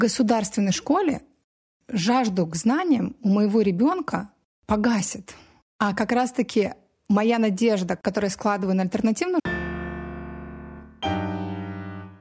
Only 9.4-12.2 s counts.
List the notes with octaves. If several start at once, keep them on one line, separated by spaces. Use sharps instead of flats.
D1 F3 A6
G2 F#3 D#4 G5 G7